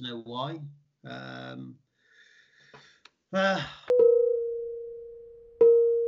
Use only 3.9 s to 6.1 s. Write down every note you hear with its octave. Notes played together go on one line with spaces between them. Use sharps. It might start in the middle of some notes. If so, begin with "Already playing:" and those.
Already playing: B4
A#4
A#4